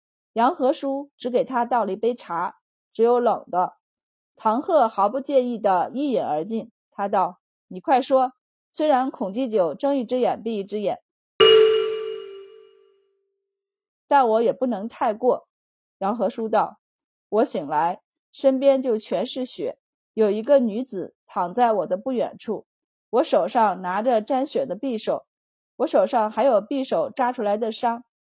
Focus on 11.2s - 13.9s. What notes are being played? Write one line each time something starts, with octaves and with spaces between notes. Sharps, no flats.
G4 A4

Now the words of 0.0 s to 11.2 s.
杨和叔只给他倒了一杯茶，只有冷的。唐鹤毫不介意的一饮而尽。他道：“你快说，虽然孔继久睁一只眼闭一只眼，